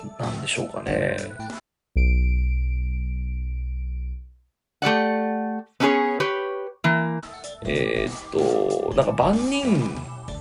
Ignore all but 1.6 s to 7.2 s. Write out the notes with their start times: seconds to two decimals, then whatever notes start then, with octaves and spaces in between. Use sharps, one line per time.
1.96 B1 D7
4.82 A3 G4 D5 F#5
5.80 B3 C#4 D4 E4 G#4 C#5
6.20 G4 B4 C#5
6.84 E3 A#3